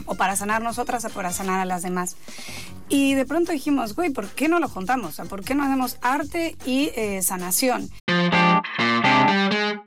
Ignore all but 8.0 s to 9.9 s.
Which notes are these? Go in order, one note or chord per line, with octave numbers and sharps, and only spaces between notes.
F3
F3 G#3 D4 G4
A#2
C3 G#3 D4 G4
G3
G#3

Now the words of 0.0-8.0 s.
o para sanar nosotras o para sanar a las demás. Y de pronto dijimos, güey, ¿por qué no lo juntamos? O sea, ¿por qué no hacemos arte y eh, sanación?